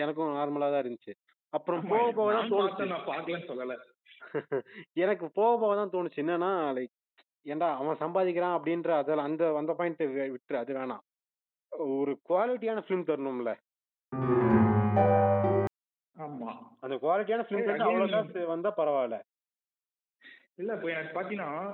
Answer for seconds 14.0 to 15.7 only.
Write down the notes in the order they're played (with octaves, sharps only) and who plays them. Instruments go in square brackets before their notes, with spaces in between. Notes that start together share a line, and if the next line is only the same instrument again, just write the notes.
[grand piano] C3
B2
A#2
A2
[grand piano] G#2 [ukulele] G#4
[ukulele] B4 D5 G5
G4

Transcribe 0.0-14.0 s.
எனக்கும் நார்மலா தான் இருந்துச்சு. அப்புறம் போக போக தான் தோணுச்சு. நான் பார்க்கலன்னு சொல்லல. எனக்கு போக போக தான் தோணுச்சு. என்னன்னா லைக் ஏன்டா அவன் சம்பாதிக்கிறான் அப்படின்ற அதில் அந்த அந்த பாயிண்ட் விட்டுரு அது வேணாம். ஒரு குவாலிட்டியான ஃபிலிம் தரணும்ல.